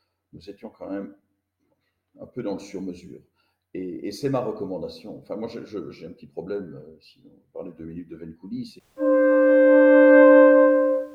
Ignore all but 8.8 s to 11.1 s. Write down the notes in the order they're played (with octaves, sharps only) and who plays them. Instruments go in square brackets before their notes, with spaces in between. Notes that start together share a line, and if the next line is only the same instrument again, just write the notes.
[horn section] D4 C5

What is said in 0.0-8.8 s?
nous étions quand même un peu dans le sur-mesure. Et, c'est ma recommandation. Enfin, moi, j'ai un petit problème, euh, si on parlait deux minutes de Vencouli, c'est